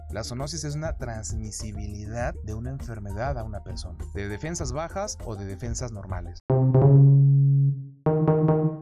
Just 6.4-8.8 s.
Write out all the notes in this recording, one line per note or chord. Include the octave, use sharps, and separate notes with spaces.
C3
C3
C#3
D#3
D#3
D#3